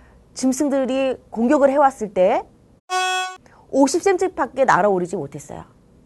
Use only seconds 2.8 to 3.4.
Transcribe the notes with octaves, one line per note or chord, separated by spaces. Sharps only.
F#4